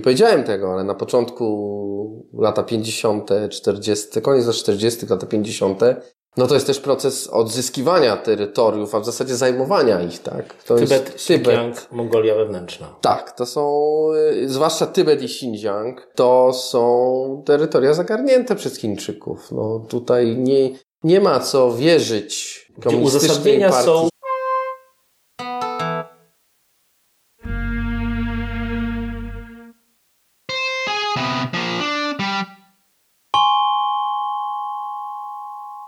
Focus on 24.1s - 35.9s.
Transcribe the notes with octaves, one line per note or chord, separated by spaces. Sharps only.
C5 C6
B3
A4
E3
F#1 G2 A#3
C5
G#4 G#5
C3 B3
F3 A#3
D4
G3
G#5 C6 C#6 G7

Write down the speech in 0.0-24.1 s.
powiedziałem tego, ale na początku lata 50., 40., koniec lat 40., lata 50., no to jest też proces odzyskiwania terytoriów, a w zasadzie zajmowania ich, tak? To Tybet, jest Tybet, Mongolia wewnętrzna. Tak, to są, y, zwłaszcza Tybet i Xinjiang, to są terytoria zagarnięte przez Chińczyków. No tutaj nie, nie ma co wierzyć gdzie uzasadnienia, są,